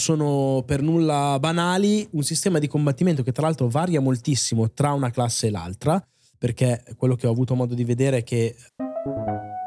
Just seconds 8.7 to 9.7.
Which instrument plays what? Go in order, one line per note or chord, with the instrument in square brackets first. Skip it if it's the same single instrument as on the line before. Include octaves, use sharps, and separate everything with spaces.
[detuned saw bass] C4 [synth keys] D#5
[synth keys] E5
[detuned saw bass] C#3
A2
[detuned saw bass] G#2 [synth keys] F#5